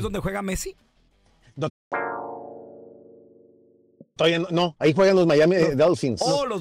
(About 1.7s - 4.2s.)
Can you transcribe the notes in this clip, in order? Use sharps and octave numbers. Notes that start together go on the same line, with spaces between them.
F#2 A#2 D3 A#3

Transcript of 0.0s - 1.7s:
donde juega Messi? No,